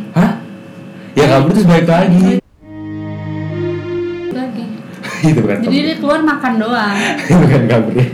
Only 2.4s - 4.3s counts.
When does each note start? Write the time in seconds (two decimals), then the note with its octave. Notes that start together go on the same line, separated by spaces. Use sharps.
2.63 G#2 D#3 D#4
3.47 F4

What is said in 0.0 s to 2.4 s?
Hah? Ya kabur terus balik lagi.